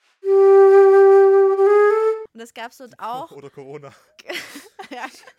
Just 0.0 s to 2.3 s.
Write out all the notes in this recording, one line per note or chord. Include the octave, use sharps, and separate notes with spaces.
G4
G4
G#4
A4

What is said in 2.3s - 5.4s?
Und das gab es dort auch. Oder Corona. ja.